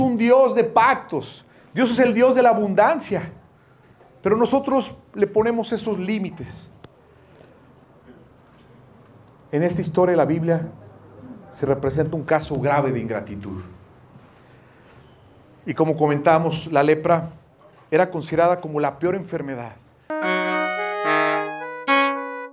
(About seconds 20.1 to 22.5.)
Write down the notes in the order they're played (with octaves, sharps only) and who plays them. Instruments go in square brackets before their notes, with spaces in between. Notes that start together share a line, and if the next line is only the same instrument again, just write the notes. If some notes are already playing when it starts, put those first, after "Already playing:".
Already playing: [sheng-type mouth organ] D#4
[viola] F#3 [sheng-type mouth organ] F#5
[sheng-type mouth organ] D#5
G#4
[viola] D#3 [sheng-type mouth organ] E5
[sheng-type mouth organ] G#5
B4
[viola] C#4 [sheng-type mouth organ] B4
[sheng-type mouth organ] B4